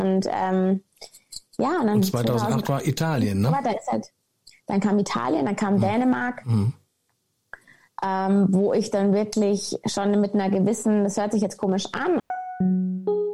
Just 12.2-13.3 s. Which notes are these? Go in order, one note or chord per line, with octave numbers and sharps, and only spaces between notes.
F#5
F#3
G#4